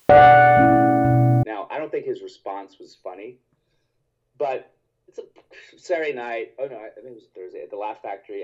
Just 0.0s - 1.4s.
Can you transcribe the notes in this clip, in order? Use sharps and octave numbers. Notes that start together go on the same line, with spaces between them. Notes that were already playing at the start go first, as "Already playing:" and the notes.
B2 D5 F#5
A3 C#4 E4
B2